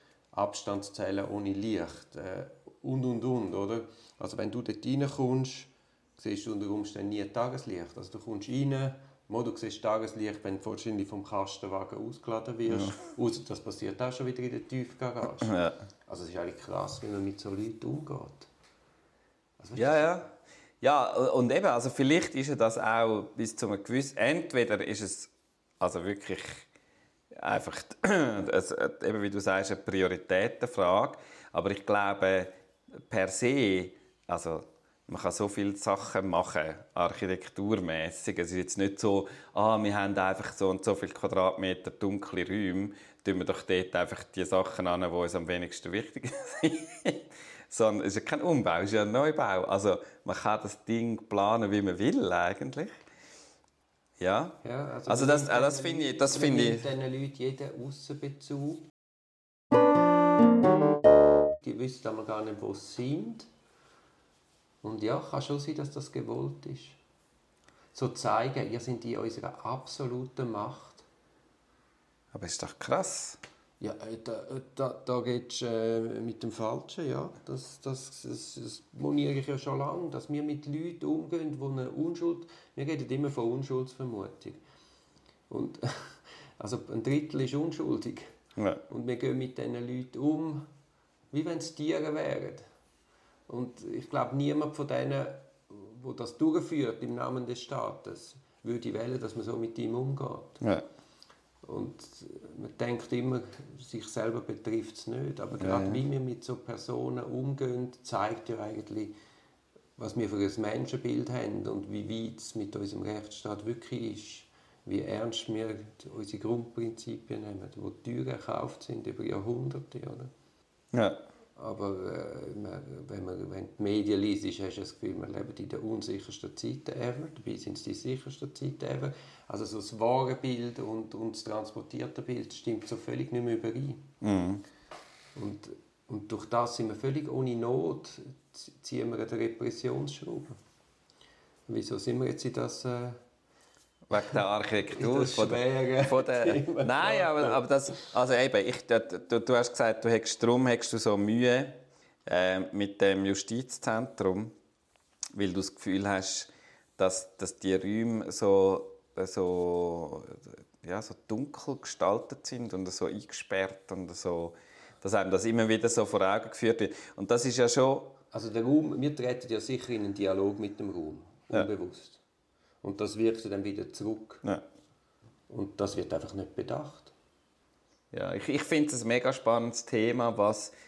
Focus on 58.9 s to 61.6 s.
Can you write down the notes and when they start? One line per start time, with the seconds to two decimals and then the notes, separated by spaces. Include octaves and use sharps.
59.72 C#4 D4 B4
59.95 F3
60.39 F2 A#3
60.63 D#3 F#3 G3
60.81 D3
61.04 D2 D#5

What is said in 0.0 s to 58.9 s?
Abstandszellen ohne Licht äh, und und und, oder? Also wenn du dort reinkommst, siehst du unter Umständen nie Tageslicht. Also du kommst rein, Mo, du siehst Tageslicht, wenn du wahrscheinlich vom Kastenwagen ausgeladen wirst. Ausser das passiert auch schon wieder in der Tiefgarage. Ja. Also es ist eigentlich krass, wie man mit so Leuten umgeht. Also, Ja, ja. Ja, und eben, also vielleicht ist das auch bis zu einem gewissen, entweder ist es also wirklich einfach, eben wie du sagst, eine Prioritätenfrage, aber ich glaube, per se, also man kann so viele Sachen machen, architekturmäßig. Es ist jetzt nicht so, ah, wir haben einfach so und so viele Quadratmeter dunkle Räume, tun wir doch dort einfach die Sachen an, die uns am wenigsten wichtig sind. Sondern es ist ja kein Umbau, es ist ja ein Neubau. Also man kann das Ding planen, wie man will eigentlich. Ja, Ja, also, das, äh, das finde ich, das finde ich, diesen Leuten jeden Aussenbezug,